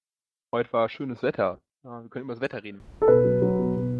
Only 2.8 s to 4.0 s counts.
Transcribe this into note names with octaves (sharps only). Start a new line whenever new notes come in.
A4
B2 B4
F#3
F#3
B2
B2